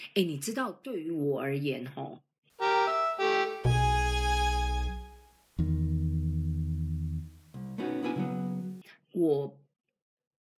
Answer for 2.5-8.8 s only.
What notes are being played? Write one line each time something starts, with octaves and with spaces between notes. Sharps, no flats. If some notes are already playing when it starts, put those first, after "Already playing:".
G4 A#4
E5
A3 G4
B1 B2 G#4 G#5
E2 D#3
C2
A3 B3 C#4 D#4 F#4
B3 D4 E4 B4 G#5
C#3 F#3 B3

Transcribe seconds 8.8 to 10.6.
我